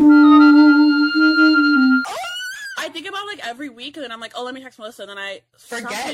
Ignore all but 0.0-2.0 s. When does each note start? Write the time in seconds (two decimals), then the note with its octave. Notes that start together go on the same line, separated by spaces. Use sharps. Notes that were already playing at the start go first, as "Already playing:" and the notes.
Already playing: D4
0.09 F6
0.24 D#6
0.39 F6
0.54 F6
1.14 D#4
1.34 D#4
1.54 D4
1.75 C4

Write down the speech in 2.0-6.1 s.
Oh! I think about like every week, and then I'm like, oh, let me text Melissa, and then I Forget.